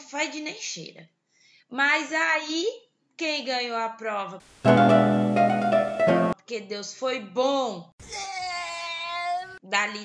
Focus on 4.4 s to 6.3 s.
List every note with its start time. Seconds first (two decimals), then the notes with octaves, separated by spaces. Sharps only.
4.65 B2 G#3 B3 D4 E5
4.77 F5
4.89 D5 E5
5.36 D#5 F5
5.50 F#5
5.61 F5
5.72 D5 E5
6.00 E5
6.07 F3 A3 C4 F4 C#5 D#5